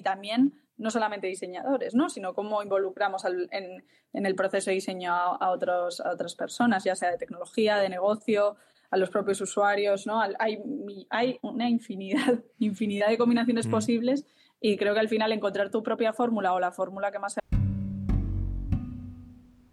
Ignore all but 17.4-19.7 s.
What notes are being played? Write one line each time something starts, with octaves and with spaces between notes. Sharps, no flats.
G2 C#3
F#1 F#2
B3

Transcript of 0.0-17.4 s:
también no solamente diseñadores, ¿no? sino cómo involucramos en, el proceso de diseño a, otros, a otras personas, ya sea de tecnología, de negocio, a los propios usuarios. ¿no? Hay, hay una infinidad, infinidad de combinaciones mm. posibles y creo que al final encontrar tu propia fórmula o la fórmula que más se